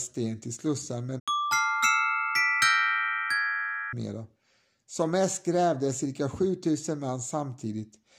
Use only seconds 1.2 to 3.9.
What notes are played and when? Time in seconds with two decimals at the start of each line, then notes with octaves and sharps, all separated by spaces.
1.28 D6
1.51 A5 F6 C7
1.83 E6 F6 C7 C#7 E7
2.35 B6 D7
2.62 E6 F6 G6 A#6 D7 G7
3.30 G#6